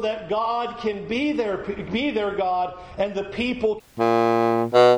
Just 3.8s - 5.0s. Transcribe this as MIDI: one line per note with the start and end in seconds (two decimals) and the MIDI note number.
3.99 4.64 46
4.74 4.93 47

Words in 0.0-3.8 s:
that God can be their, be their God and the people